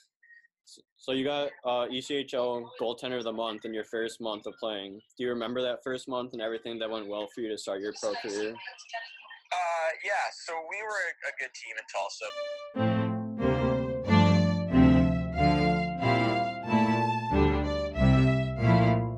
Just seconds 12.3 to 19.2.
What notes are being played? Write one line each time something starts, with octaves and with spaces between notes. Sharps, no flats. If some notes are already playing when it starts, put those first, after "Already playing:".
Already playing: D5
A2 F3 A3 C4
D2 C3 G3 A#3 C5
G2 F3 A3 D4 D5
D2 C3 F3 C4 E5
D2 D3 F3 F5
A#2 G3 C4 E4 F5
A#2 A3 E4 A5
D2 D3 G3 D4
D5
C2 C3 G3 E5
A#2 F3 A3 E4 F5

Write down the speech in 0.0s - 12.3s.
So you got uh, ECHL goaltender of the month in your first month of playing. Do you remember that first month and everything that went well for you to start your pro career? Uh, yeah, so we were a, good team in Tulsa.